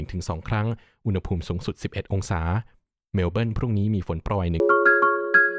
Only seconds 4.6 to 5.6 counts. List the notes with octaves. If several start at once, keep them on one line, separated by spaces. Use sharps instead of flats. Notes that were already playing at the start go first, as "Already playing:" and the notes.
Already playing: F4 G#4 C#5
C#6 F6
F6 G#6
C#6 F6
F6 G#6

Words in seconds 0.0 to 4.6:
1-2 ครั้ง อุณหภูมิสูงสุด 11 องศา เมลเบิร์นพรุ่งนี้มีฝนโปรย